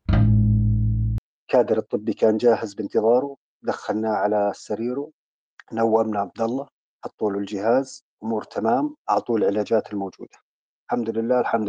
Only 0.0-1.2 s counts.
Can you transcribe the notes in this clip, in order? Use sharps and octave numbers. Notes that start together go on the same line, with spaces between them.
A1 G#2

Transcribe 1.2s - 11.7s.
كادر الطبي كان جاهز بانتظاره دخلناه على سريره نومنا عبد الله حطوا له الجهاز أمور تمام أعطوه العلاجات الموجودة. الحمد لله الحمد